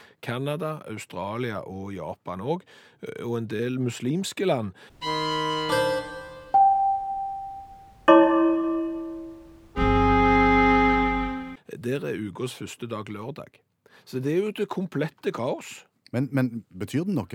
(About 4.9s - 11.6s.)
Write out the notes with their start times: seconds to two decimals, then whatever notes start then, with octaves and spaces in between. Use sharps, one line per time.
5.02 D#3 B5 C6
5.69 D4 C5
6.54 G5
8.08 E4 C#5 D#5 A5 C6 D6
9.77 G1 F3 C4 G#4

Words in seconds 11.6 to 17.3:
der er ukas første dag lørdag. Så det er jo det komplette kaos. Men, men betyr det noe?